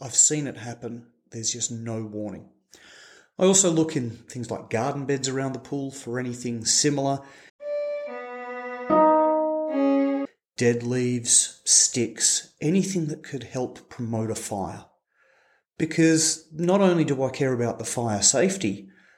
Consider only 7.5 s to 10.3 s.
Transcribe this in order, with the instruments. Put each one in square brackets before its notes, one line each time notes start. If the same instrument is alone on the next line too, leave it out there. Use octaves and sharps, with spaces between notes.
[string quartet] D5
B3
[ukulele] D#4
[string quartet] C#4 G#4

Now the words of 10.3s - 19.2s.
dead leaves, sticks, anything that could help promote a fire. Because not only do I care about the fire safety,